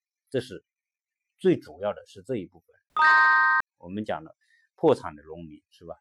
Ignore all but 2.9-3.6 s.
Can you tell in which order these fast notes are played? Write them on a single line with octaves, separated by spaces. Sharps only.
D#6 A#5 G6 A#6 C6